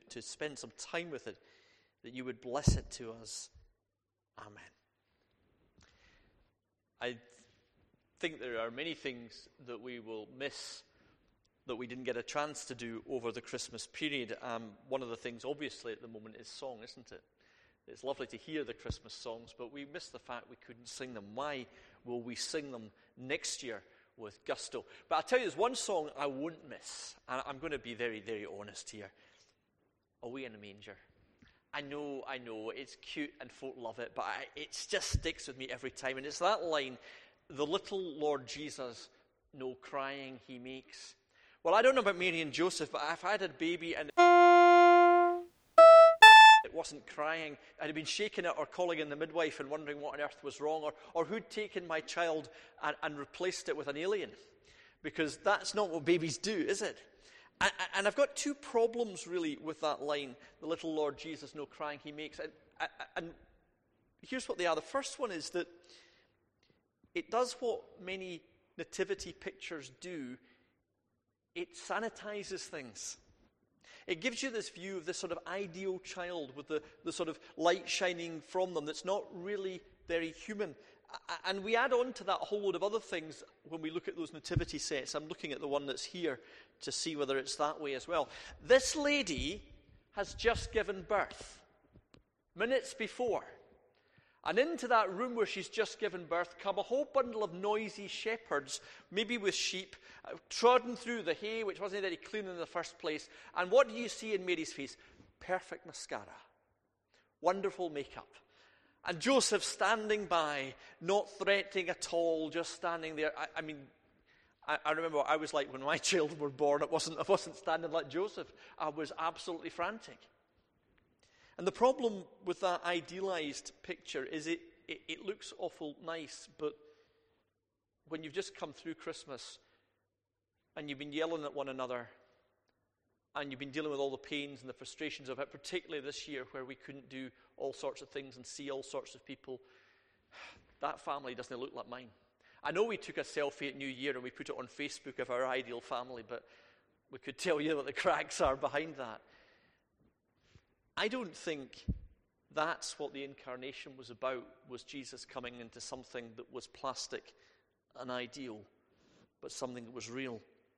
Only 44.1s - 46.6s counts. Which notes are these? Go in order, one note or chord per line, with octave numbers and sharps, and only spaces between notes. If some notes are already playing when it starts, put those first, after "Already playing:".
F4
E5
A5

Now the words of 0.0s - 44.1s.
to spend some time with it, that you would bless it to us. Amen. I think there are many things that we will miss that we didn't get a chance to do over the Christmas period. Um, one of the things, obviously, at the moment is song, isn't it? It's lovely to hear the Christmas songs, but we miss the fact we couldn't sing them. Why will we sing them next year with gusto. But I'll tell you, there's one song I won't miss, and I'm going to be very, very honest here. Away in a Manger. I know, I know, it's cute and folk love it, but it just sticks with me every time. And it's that line, the little Lord Jesus, no crying he makes. Well, I don't know about Mary and Joseph, but if I had a baby and